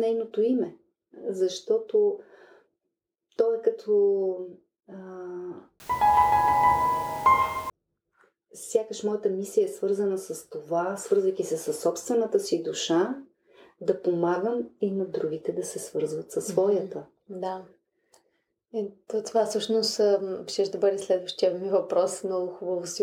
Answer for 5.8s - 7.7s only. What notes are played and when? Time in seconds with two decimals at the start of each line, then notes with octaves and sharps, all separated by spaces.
5.89 B5
6.01 G#5
6.17 B5
6.32 G#5
6.48 B5
6.63 B5
7.26 C6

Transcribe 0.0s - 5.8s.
нейното име, защото то е като а,